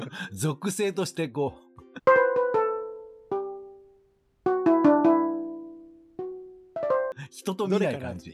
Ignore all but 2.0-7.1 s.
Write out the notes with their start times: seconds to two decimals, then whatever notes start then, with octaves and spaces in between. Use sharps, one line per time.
2.07 C5
2.16 B4
2.36 B4
2.54 A4
3.32 G4
4.46 F#4
4.66 E4
4.85 D4
5.04 E4
6.19 F#4
6.76 E5
6.83 D5
6.90 C5